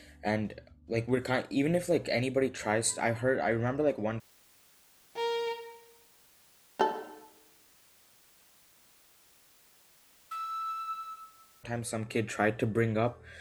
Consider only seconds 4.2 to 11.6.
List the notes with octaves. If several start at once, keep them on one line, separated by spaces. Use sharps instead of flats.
A#4
D#4 A4
E6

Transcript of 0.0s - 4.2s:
and like we're kind even if like anybody tries, I heard I remember like one